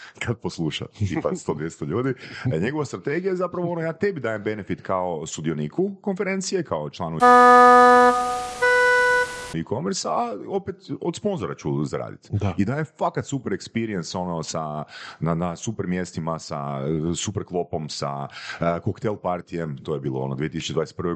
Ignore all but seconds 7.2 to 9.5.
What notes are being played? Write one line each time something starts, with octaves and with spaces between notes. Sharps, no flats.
B3
B4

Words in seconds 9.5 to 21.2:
e-commerce, a opet od sponzora ću zaraditi. Da. I daje fakat super experience ono sa, na, na super mjestima, sa super klopom, sa uh, koktel partijem, to je bilo ono 2021.